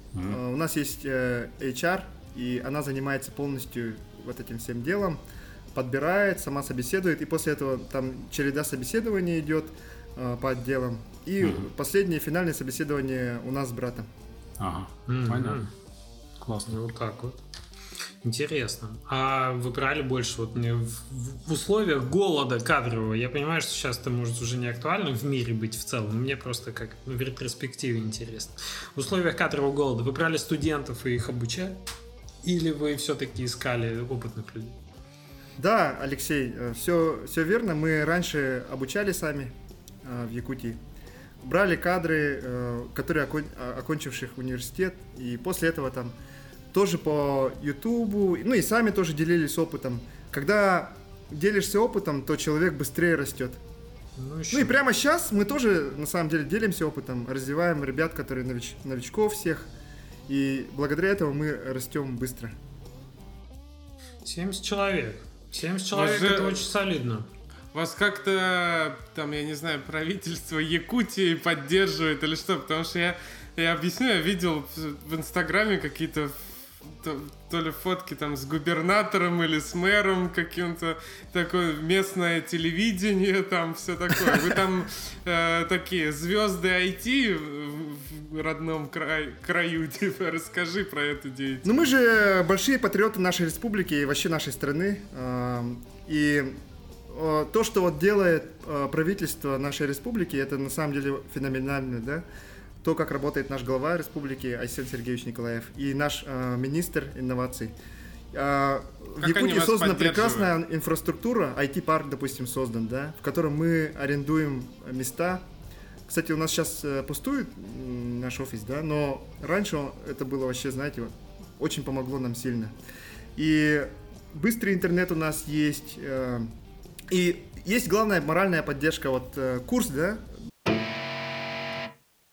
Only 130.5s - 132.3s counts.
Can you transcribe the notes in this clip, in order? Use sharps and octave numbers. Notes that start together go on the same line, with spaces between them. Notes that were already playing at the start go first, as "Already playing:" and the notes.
F#2 A2 F3 A#3 E4